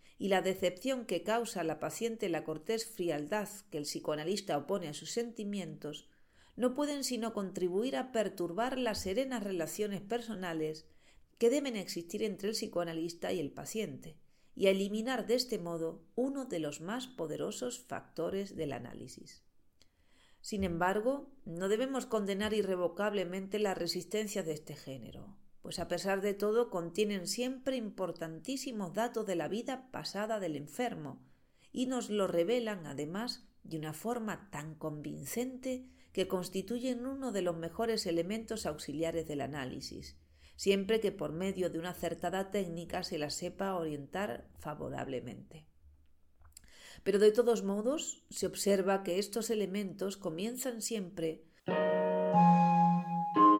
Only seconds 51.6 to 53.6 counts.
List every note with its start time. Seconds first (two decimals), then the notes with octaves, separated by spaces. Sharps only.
51.68 F#3 A#4 D#5
52.34 F3 G#5
53.36 D#4 G#4 C6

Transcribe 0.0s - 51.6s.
y la decepción que causa a la paciente la cortés frialdad que el psicoanalista opone a sus sentimientos, no pueden sino contribuir a perturbar las serenas relaciones personales que deben existir entre el psicoanalista y el paciente, y a eliminar de este modo uno de los más poderosos factores del análisis. Sin embargo, no debemos condenar irrevocablemente la resistencia de este género pues a pesar de todo contienen siempre importantísimos datos de la vida pasada del enfermo y nos lo revelan además de una forma tan convincente que constituyen uno de los mejores elementos auxiliares del análisis, siempre que por medio de una acertada técnica se la sepa orientar favorablemente. Pero de todos modos se observa que estos elementos comienzan siempre